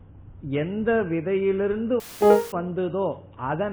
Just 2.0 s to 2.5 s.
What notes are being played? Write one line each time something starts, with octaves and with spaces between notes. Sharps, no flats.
G#3 G#4
A#4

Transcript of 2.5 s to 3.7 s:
வந்ததோ அதன்